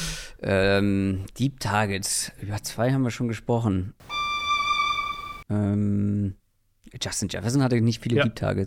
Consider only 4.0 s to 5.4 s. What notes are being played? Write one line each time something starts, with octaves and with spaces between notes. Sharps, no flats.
D6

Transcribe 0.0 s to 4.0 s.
Ähm, Deep Targets. Über zwei haben wir schon gesprochen.